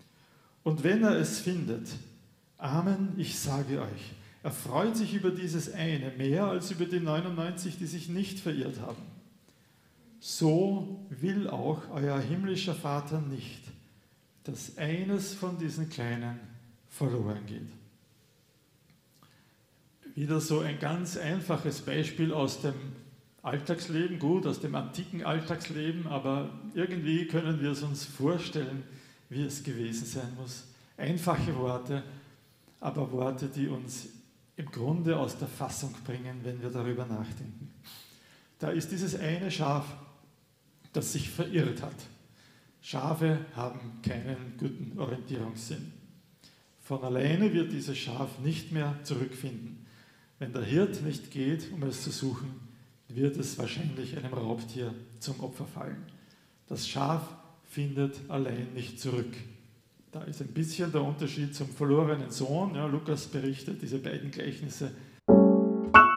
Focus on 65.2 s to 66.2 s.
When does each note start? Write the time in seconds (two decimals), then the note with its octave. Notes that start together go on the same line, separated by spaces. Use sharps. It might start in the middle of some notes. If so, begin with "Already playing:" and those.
65.28 G3 A3 C#4
65.94 C#6 E6 F#6 E7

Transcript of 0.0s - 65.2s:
Und wenn er es findet, Amen, ich sage euch, er freut sich über dieses eine mehr als über die 99, die sich nicht verirrt haben so will auch euer himmlischer Vater nicht, dass eines von diesen Kleinen verloren geht. Wieder so ein ganz einfaches Beispiel aus dem Alltagsleben, gut, aus dem antiken Alltagsleben, aber irgendwie können wir es uns vorstellen, wie es gewesen sein muss. Einfache Worte, aber Worte, die uns im Grunde aus der Fassung bringen, wenn wir darüber nachdenken. Da ist dieses eine Schaf, das sich verirrt hat. Schafe haben keinen guten Orientierungssinn. Von alleine wird dieses Schaf nicht mehr zurückfinden. Wenn der Hirt nicht geht, um es zu suchen, wird es wahrscheinlich einem Raubtier zum Opfer fallen. Das Schaf findet allein nicht zurück. Da ist ein bisschen der Unterschied zum verlorenen Sohn. Ja, Lukas berichtet diese beiden Gleichnisse